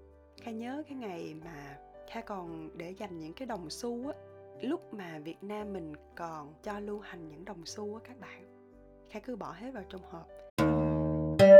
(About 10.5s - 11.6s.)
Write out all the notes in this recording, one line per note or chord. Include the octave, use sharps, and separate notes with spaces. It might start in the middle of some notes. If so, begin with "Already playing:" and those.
D#2
G3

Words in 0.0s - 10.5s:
Kha nhớ cái ngày mà kha còn để dành những cái đồng xu á, lúc mà việt nam mình còn cho lưu hành những đồng xu á các bạn. Kha cứ bỏ hết vào trong hộp,